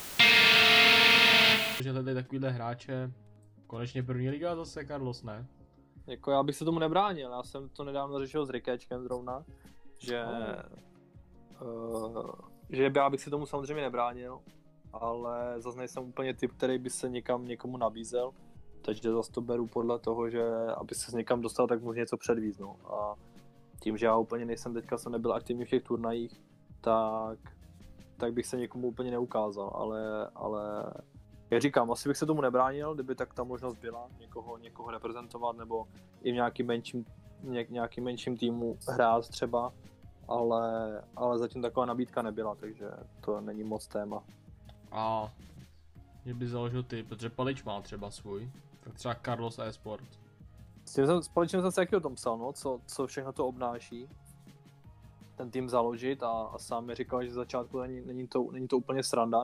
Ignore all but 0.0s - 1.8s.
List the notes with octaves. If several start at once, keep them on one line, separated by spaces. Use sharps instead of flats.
A3 A#3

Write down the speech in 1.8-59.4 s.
že hledají takovýhle hráče. Konečně první liga zase, Carlos, ne? Jako já bych se tomu nebránil, já jsem to nedávno řešil s Rikečkem zrovna, že, oh. uh, že já bych se tomu samozřejmě nebránil, ale zase nejsem úplně typ, který by se někam někomu nabízel, takže zase to beru podle toho, že aby se někam dostal, tak může něco předvízt, no. A tím, že já úplně nejsem, teďka jsem nebyl aktivní v těch turnajích, tak, tak bych se někomu úplně neukázal, ale, ale jak říkám, asi bych se tomu nebránil, kdyby tak ta možnost byla někoho, někoho reprezentovat nebo i v nějakým menším, ně, nějakým menším týmu hrát třeba, ale, ale zatím taková nabídka nebyla, takže to není moc téma. A mě by založil ty, protože Palič má třeba svůj, tak třeba Carlos eSport. S tím jsem, společně jsem se taky o tom psal, no, co, co všechno to obnáší ten tým založit a, a sám mi říkal, že z začátku není, není, to, není to úplně sranda,